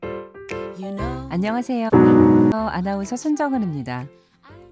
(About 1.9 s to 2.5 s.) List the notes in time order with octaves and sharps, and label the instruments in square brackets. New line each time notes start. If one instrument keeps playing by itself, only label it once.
[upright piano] G#2 [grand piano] B2 F#3 B3 D4 F#4
[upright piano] G#2